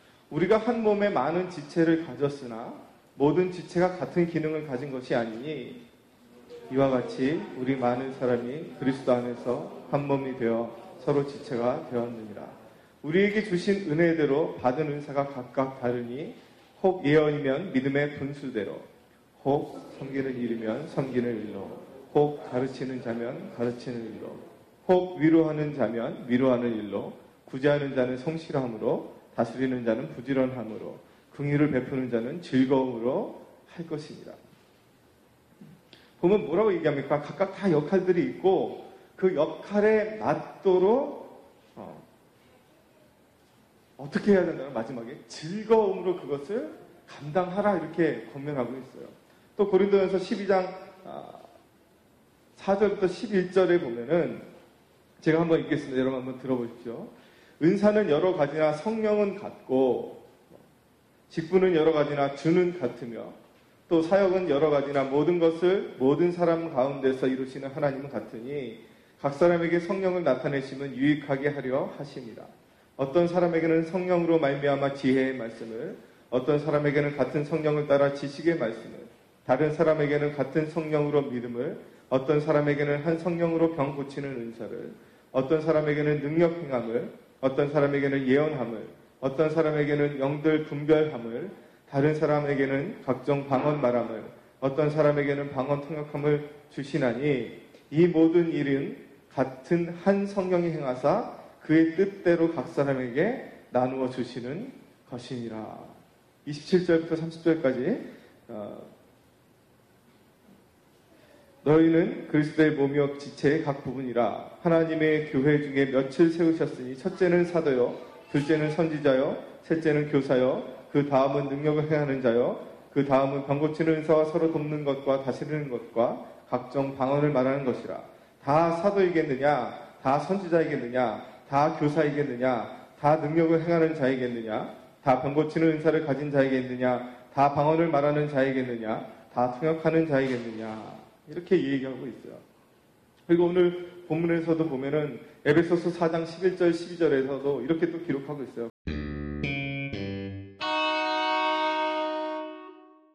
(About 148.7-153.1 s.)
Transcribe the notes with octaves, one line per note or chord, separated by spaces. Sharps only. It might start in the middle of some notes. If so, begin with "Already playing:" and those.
D2
C#3
G2
D#4 F#4